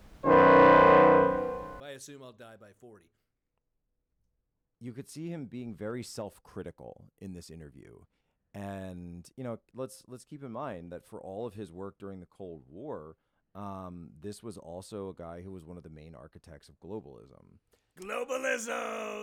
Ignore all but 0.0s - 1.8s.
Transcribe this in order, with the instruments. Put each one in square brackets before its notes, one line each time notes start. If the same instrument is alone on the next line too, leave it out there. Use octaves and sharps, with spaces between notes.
[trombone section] B1 F#2 D#3 C#4 B4 C5